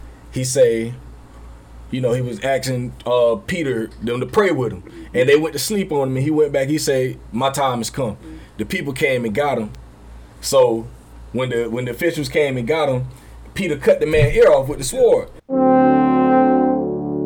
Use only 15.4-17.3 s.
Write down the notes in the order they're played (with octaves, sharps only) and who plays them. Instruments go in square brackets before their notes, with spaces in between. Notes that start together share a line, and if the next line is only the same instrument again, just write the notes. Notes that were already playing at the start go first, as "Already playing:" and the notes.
[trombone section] D2 D3 F#3 C4